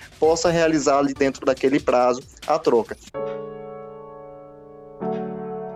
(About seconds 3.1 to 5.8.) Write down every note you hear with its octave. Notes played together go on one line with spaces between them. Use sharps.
D3 G#3 A4 C#5
D3 F#3 A3